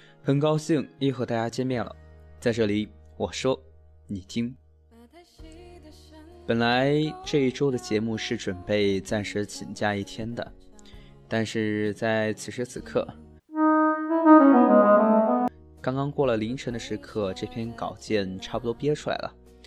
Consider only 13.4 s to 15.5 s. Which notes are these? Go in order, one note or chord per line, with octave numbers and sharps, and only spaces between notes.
D#4
E4
D#4
C#4
B3
G#3
G#3
A3
B3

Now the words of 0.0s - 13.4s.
很高兴又和大家见面了。在这里，我说你听。本来这一周的节目是准备暂时请假一天的，但是在此时此刻，